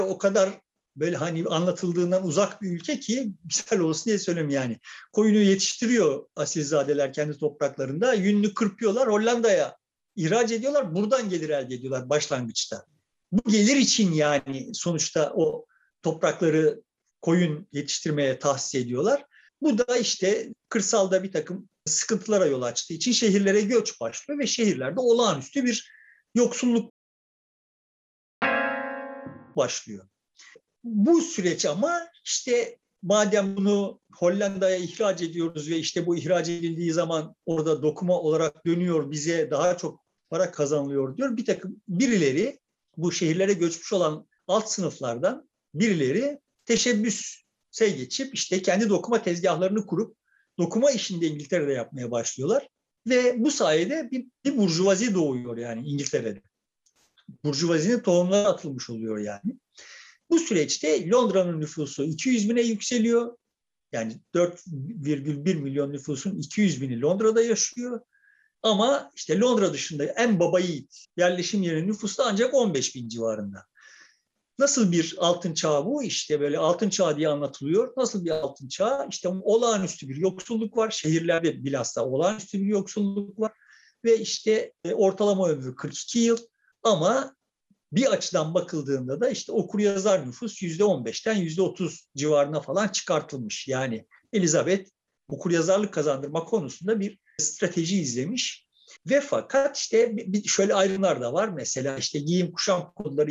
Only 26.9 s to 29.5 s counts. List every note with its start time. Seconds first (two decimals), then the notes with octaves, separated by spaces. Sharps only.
28.42 A#3 C4 C#4 C#5 E5 G#5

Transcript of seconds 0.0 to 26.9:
o kadar böyle hani anlatıldığından uzak bir ülke ki misal olsun diye söyleyeyim yani. Koyunu yetiştiriyor asilzadeler kendi topraklarında. Yününü kırpıyorlar Hollanda'ya ihraç ediyorlar. Buradan gelir elde ediyorlar başlangıçta. Bu gelir için yani sonuçta o toprakları koyun yetiştirmeye tahsis ediyorlar. Bu da işte kırsalda bir takım sıkıntılara yol açtığı için şehirlere göç başlıyor ve şehirlerde olağanüstü bir yoksulluk